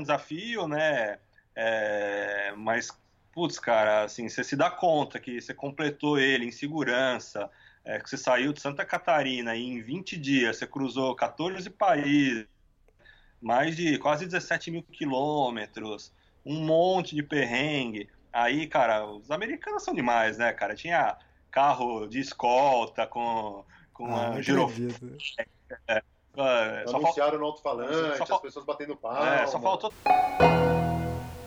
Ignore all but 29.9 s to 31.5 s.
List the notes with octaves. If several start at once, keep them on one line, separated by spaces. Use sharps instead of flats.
F#5 G#5
E2 B2 E3 B4 F5 A#5